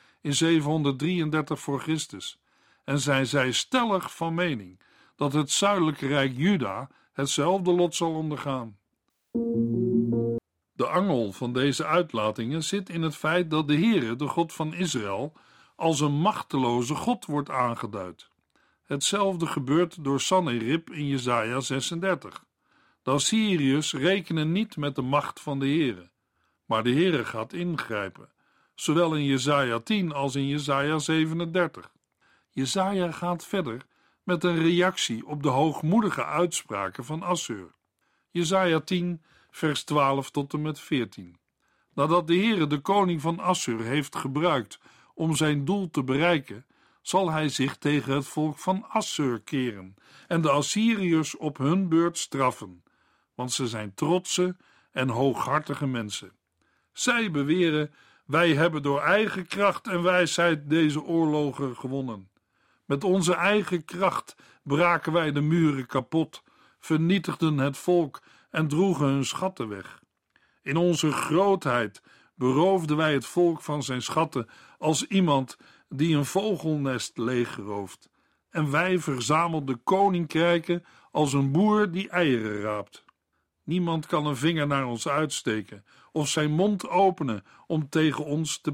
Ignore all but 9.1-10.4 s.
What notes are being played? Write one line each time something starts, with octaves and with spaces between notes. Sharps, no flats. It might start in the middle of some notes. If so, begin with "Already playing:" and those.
A#3
A#2
F#3
A#2
A#3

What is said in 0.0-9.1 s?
in 733 voor Christus en zijn zij stellig van mening dat het zuidelijke rijk Juda hetzelfde lot zal ondergaan.